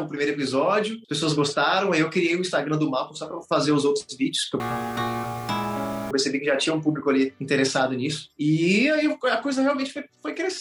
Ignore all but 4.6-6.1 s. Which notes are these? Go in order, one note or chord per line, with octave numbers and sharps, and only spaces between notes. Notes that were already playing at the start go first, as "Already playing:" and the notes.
Already playing: A#2 F#4 G#4
A#2
A#2 F#4
A#2
G#3 E4
C#4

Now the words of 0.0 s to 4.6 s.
O primeiro episódio, as pessoas gostaram. Aí eu criei o Instagram do Malcolm só para fazer os outros vídeos, que eu